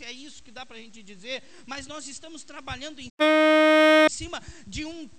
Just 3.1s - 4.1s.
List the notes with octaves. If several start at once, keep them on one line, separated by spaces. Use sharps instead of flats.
D#4